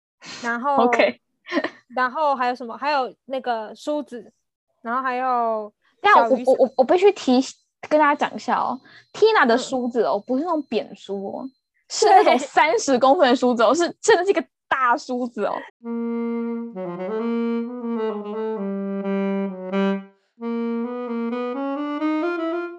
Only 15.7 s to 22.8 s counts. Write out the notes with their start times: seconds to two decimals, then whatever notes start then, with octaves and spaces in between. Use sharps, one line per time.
15.83 A#3
16.75 F#3
16.86 F3
16.98 F#3
17.09 A3
17.20 A#3
17.66 B3
17.81 A#3
17.96 A3
18.11 G#3
18.23 G#3
18.34 A3
18.57 G3
19.03 G3
19.48 F#3
19.71 G3
20.40 A#3
20.85 B3
21.08 A#3
21.31 B3
21.54 C#4
21.76 D4
22.00 D#4
22.23 F4
22.38 E4
22.53 F4